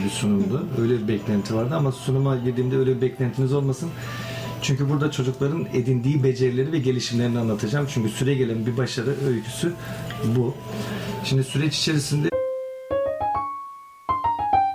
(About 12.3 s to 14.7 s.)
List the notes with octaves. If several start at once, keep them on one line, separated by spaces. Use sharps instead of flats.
C5
C#5
D#5
G#5
C#6
C6
A#5
G#5
G5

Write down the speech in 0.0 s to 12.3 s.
bir sunumdu. Öyle bir beklenti vardı ama sunuma girdiğimde öyle bir beklentiniz olmasın. Çünkü burada çocukların edindiği becerileri ve gelişimlerini anlatacağım. Çünkü süre gelen bir başarı öyküsü bu. Şimdi süreç içerisinde